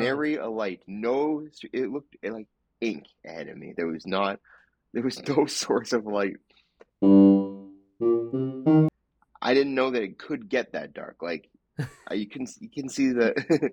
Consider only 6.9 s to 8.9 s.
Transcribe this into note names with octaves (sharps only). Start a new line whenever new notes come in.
G2
A#2
C3
D#3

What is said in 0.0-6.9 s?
nary a light. No, it looked like ink ahead of me. There was not. There was no source of light.